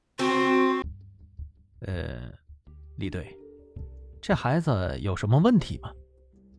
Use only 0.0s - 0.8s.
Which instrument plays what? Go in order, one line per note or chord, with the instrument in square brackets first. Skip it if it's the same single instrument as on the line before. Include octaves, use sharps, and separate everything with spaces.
[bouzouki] C4 [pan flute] F#4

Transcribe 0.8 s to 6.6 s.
呃，李队，这孩子有什么问题吗？